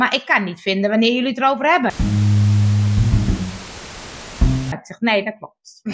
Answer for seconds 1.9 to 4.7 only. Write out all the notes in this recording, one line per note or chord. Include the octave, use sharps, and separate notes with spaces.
G#2
A#2
G#2
F#2
C3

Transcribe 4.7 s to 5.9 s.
Ik zeg, nee, dat klopt.